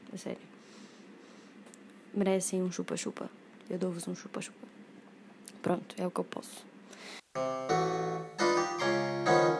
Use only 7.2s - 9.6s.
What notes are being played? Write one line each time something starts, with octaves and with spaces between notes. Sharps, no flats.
C3
A1 A3 F#4
D4 D#4 F4 B4 D#5 A5
G4
C#2 C#4 A#5 C6 D6
D#3 F3 B3 C#4 D#4